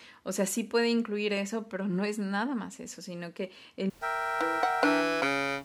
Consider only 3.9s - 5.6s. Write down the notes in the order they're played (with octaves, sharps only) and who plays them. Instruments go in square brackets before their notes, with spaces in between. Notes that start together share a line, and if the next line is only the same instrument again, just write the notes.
[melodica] A#4 E5 G5
[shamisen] E3
F#5
[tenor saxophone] E3 [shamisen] D4
[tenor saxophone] C#3 [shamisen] C#4